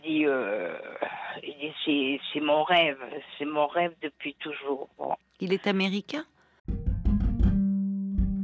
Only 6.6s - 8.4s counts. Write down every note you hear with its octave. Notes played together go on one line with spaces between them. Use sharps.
D#3
F3
G#3
G#3
A#3
F3
G3
G3